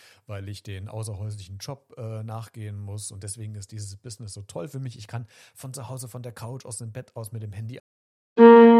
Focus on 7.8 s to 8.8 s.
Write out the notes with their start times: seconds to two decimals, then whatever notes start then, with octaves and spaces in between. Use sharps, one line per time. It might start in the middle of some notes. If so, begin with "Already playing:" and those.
8.38 A#3